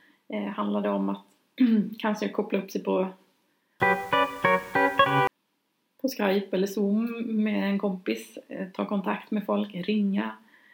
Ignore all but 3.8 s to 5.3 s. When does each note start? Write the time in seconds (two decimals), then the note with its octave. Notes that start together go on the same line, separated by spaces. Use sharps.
3.82 F#3 G4 B4
4.13 C#4 B4 D5
4.44 F#3 A#4 C#5
4.75 C#4 G4 B4
4.99 C#5
5.06 C#3 G4 B4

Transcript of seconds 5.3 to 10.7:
på Skype eller Zoom med en kompis, eh, ta kontakt med folk, ringa?